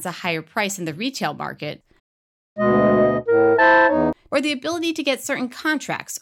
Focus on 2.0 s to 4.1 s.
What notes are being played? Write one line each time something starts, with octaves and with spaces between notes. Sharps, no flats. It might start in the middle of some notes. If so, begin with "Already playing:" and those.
D2 B2 G#3 D#5
A2 A#4
E4 C5 E5 A5
E2 D#4 C#5